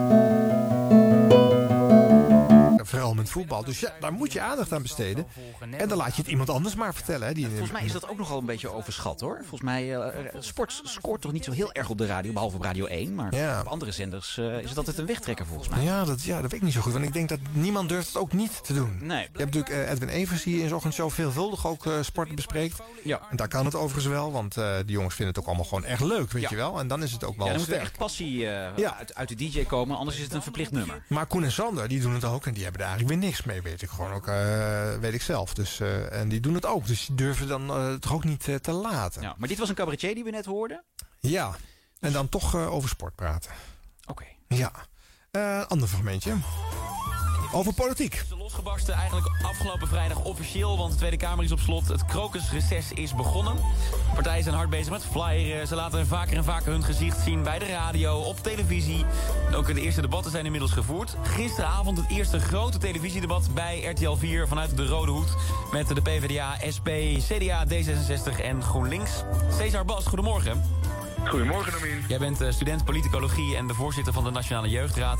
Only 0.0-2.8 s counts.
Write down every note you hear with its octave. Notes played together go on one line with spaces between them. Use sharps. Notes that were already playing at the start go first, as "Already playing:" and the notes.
Already playing: B2
A3
B2
B2
B2
A3
B2
B2 B4
B2
B2
A3
D2
D2
D2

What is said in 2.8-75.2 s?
En vooral met voetbal. Dus ja, daar moet je aandacht aan besteden. En dan laat je het iemand anders maar vertellen. Hè, die Volgens mij is dat ook nogal een beetje overschat hoor. Volgens mij, sport scoort toch niet zo heel erg op de radio. Behalve op Radio 1. Maar ja. op andere zenders is het altijd een wegtrekker volgens mij. Ja dat, ja, dat weet ik niet zo goed. Want ik denk dat niemand durft het ook niet te doen. Nee. Je hebt natuurlijk eh, Edwin Evers die in zijn ochtendshow veelvuldig ook eh, sport bespreekt. Ja. En daar kan het overigens wel, want eh die jongens vinden het ook allemaal gewoon echt leuk, weet Ja. je wel. En dan is het ook wel Ja, dan moet er sterk. echt passie Ja. uit, uit de DJ komen, anders is het een verplicht nummer. Maar Koen en Sander, die doen het ook. En die hebben er eigenlijk weer niks mee, weet ik gewoon ook, weet ik zelf. Dus, en die doen het ook. Dus die durven dan toch ook niet te laten. Ja. Ja. Maar dit was een cabaretier die we net hoorden? En dan toch over sport praten. Oké. Ja. Eh ander fragmentje. Over politiek. is losgebarsten eigenlijk afgelopen vrijdag officieel, want de Tweede Kamer is op slot. Het krokusreces is begonnen. Partijen zijn hard bezig met flyeren. Ze laten vaker en vaker hun gezicht zien bij de radio, op televisie. Ook de eerste debatten zijn inmiddels gevoerd. Gisteravond het eerste grote televisiedebat bij RTL 4 vanuit de Rode Hoed. Met de PvdA, SP, CDA, D66 en GroenLinks. Cesar Bas, goedemorgen. Goedemorgen, Domien. Jij bent eh, student politicologie en de voorzitter van de Nationale Jeugdraad.